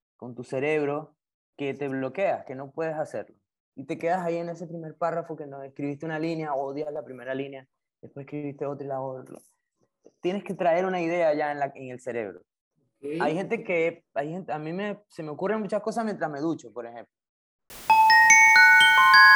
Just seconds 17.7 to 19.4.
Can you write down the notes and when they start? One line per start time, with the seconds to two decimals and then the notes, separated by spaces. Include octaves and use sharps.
17.90 A5
18.10 A#6
18.30 C#7
18.56 F#6
18.81 G7
18.98 C6
19.14 G#6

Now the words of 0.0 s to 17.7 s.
con tu cerebro, que te bloqueas, que no puedes hacerlo. Y te quedas ahí en ese primer párrafo que no escribiste una línea, odias la primera línea, después escribiste otra y la otra. Tienes que traer una idea ya en, la, en el cerebro. Hay gente que, hay gente, a mí me, se me ocurren muchas cosas mientras me ducho, por ejemplo.